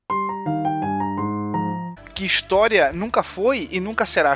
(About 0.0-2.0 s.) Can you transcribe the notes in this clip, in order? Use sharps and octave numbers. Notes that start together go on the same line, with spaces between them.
G3 C6
A#5
D#3 F5
G5
G2 G#5
A#5
G#2 C6
F3 A#5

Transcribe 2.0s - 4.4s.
que história nunca foi e nunca será